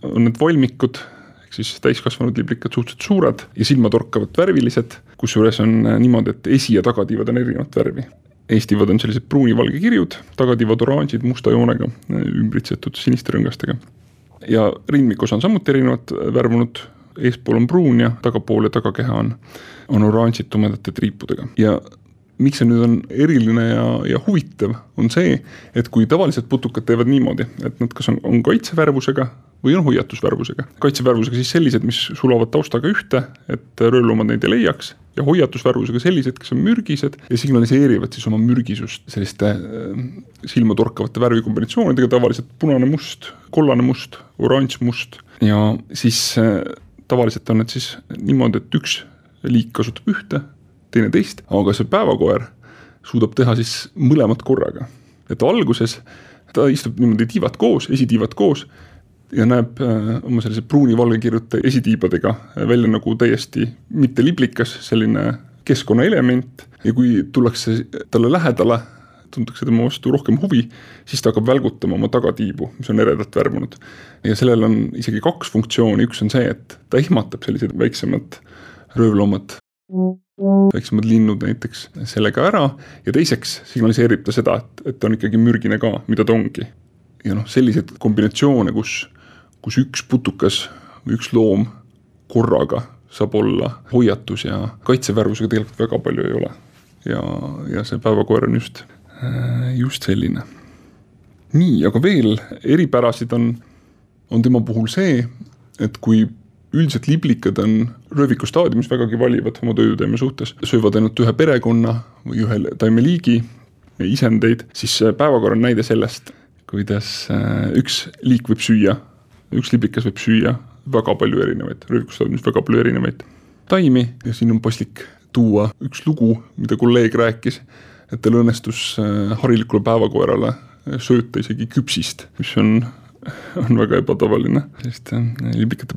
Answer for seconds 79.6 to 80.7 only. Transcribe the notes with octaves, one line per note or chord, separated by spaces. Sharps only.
F#3
G3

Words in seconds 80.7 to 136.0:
väiksemad linnud näiteks sellega ära ja teiseks signaliseerib ta seda, et, et ta on ikkagi mürgine ka, mida ta ongi. ja noh, selliseid kombinatsioone, kus, kus üks putukas või üks loom korraga saab olla hoiatus ja kaitsevärvusega tegelikult väga palju ei ole. ja, ja see päevakoer on just, just selline. nii, aga veel eripärasid on, on tema puhul see, et kui üldiselt liblikad on rööviku staadiumis vägagi valivad oma toidutaime suhtes, söövad ainult ühe perekonna või ühe taimeliigi isendeid, siis päevakorra on näide sellest, kuidas äh, üks liik võib süüa, üks liblikas võib süüa väga palju erinevaid, rööviku staadiumis väga palju erinevaid taimi. Ja siin on paslik tuua üks lugu, mida kolleeg rääkis, et tal õnnestus äh, harilikule päevakoerale sööta isegi küpsist, mis on on väga ebatavaline, sest liblikate